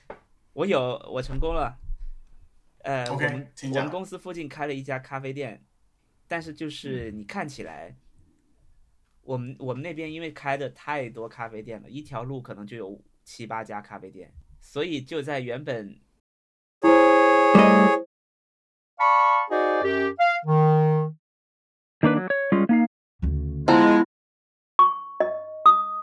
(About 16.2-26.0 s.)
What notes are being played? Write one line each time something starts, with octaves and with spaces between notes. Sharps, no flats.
E4 G#4 C5 C#5
G3 A3 D#5
D5 F5 A5 B5 C#6
D#4 F#4 G#4 C5 D5 D#5
F#2 G4
F5
D#3
D#3 A#3 D4 B4
F#3
C#5
G3 G#3 C#4 F4
A#3 D#4 F5
D2 C#3
F3 G#3 B3 E4 A#5
C#6
D#5
D#6